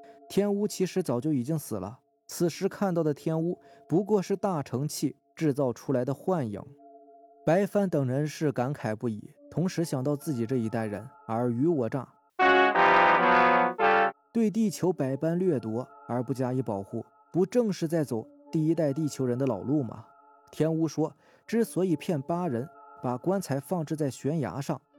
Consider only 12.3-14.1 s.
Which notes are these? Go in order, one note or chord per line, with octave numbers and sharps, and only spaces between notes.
G#3 C#4 F4 F#4
E3 F3 G3 B3 D#4 G4
F3 F#3 B3
C#3 G3 F4 G4 A4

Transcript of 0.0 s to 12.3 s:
天乌其实早就已经死了，此时看到的天乌不过是大成器制造出来的幻影。白帆等人是感慨不已，同时想到自己这一代人尔虞我诈。